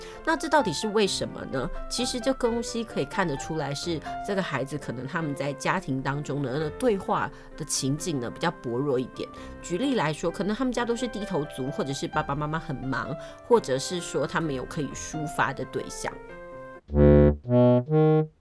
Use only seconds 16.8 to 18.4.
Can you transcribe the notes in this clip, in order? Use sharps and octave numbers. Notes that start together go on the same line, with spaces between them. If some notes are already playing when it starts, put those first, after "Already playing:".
D2
B2
D#3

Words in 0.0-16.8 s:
那这到底是为什么呢？其实这东西可以看得出来，是这个孩子可能他们在家庭当中的，那对话的情景呢比较薄弱一点。举例来说，可能他们家都是低头族，或者是爸爸妈妈很忙，或者是说他们有可以抒发的对象。